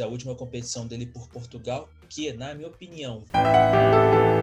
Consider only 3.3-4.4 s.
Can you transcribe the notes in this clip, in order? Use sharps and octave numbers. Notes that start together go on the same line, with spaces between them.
A1 G5
E5
F#5
A1 G4
A4
E3 A4